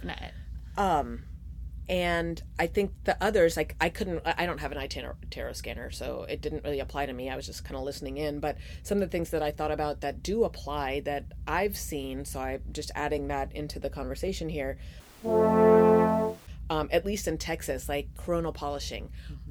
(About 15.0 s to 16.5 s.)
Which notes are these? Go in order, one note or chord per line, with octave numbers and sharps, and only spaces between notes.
F2 A3